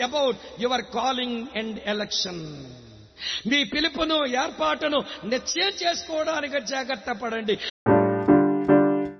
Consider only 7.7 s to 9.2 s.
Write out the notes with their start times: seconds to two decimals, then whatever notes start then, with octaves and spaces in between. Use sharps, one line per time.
7.86 A2 G3 D4 F4
8.28 D3 G3 D4 F4
8.68 D3 G3 D4 F4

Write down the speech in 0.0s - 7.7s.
about your calling and election మీ పిలుపును ఏర్పాటును నిశ్చయం చేసుకోవడానికి జాగ్రత్త పడండి.